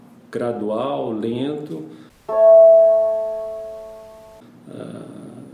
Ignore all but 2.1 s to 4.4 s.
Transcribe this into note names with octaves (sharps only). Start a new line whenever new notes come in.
A3 C#5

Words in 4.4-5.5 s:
uh,